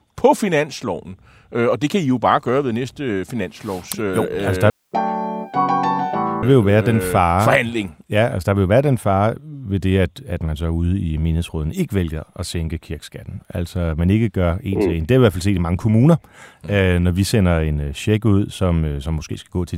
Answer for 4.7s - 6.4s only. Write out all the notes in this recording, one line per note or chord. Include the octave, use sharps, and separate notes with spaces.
F#3 A3 D4 G5
C#3 F#3 B3 F#4 F#5
G5
A5
F#5
A2 E3 G3 F#5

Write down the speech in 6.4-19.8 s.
vil jo være den fare- forhandling. Ja, altså der vil jo være den fare ved det, at, at man så ude i menighedsråden ikke vælger at sænke kirkeskatten. Altså man ikke gør en til en. Det er i hvert fald set i mange kommuner. Øh, når vi sender en øh, check ud, som, øh, som måske skal gå til